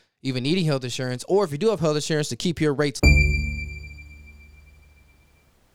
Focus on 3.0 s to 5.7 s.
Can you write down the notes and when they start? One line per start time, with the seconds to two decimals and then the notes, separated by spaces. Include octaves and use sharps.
3.03 G#1 D2 D7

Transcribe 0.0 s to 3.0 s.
even needing health insurance, or if you do have health insurance, to keep your rates